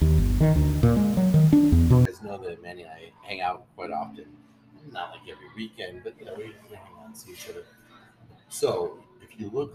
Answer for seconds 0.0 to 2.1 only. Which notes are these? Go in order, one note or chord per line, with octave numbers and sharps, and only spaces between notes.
D#2
G1
D#3
D2
A#2
G#3
F#3
D#3
D4
E2
B2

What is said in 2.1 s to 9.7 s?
guys know that Manny and I hang out quite often. Not like every weekend, but you know we, hang out and see each other. So if you look